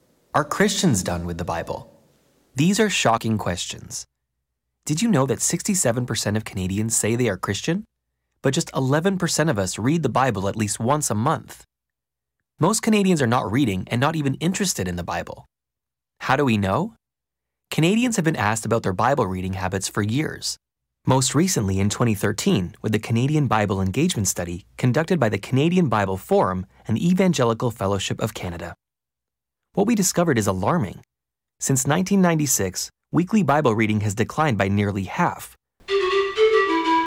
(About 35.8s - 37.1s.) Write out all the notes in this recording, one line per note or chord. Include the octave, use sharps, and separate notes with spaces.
G4
F#4
G4
A4
G4
E4
E4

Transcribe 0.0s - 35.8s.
Are Christians done with the Bible? These are shocking questions. Did you know that 67% of Canadians say they are Christian? But just 11% of us read the Bible at least once a month. Most Canadians are not reading and not even interested in the Bible. How do we know? Canadians have been asked about their Bible reading habits for years. Most recently in 2013, with the Canadian Bible Engagement Study conducted by the Canadian Bible Forum and the Evangelical Fellowship of Canada. What we discovered is alarming. Since 1996, weekly Bible reading has declined by nearly half,